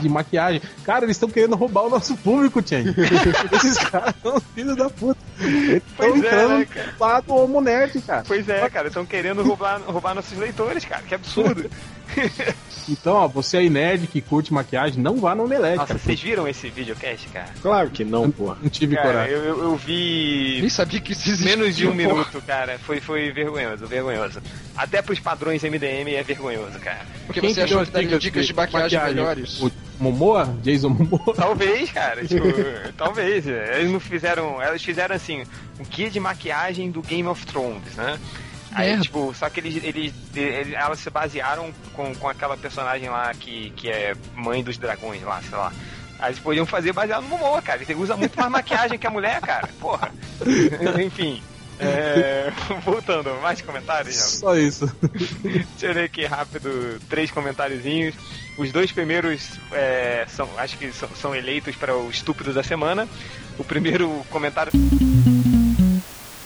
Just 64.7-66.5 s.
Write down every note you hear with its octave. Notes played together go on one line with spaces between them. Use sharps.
B1 C#4
C#4
C4
B2
B3
B3
B1 A#3
F#3